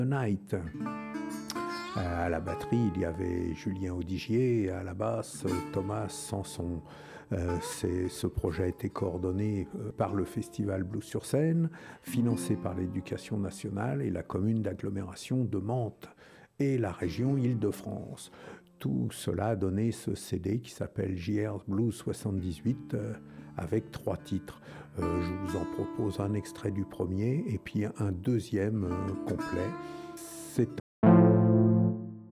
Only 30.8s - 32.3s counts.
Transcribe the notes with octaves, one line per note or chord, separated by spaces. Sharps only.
A2 F3